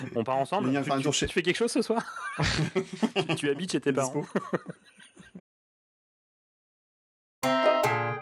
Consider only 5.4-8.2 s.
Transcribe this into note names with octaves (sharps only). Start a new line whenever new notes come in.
C4 E5 A#5 C6
D#4 F#4 D#5
A#2 D3 G#4 A4 G5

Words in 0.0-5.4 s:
On part ensemble tu, fais quelque chose ce soir Tu habites chez tes parents Dispo.